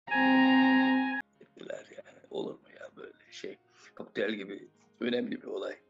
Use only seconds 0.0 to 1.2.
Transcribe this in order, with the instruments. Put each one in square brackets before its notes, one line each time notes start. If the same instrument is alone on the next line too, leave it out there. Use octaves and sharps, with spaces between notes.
[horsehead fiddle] C4 A#5 [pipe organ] G#5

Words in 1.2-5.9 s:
ettiler yani. Olur mu ya böyle şey? Kapital gibi önemli bir olay.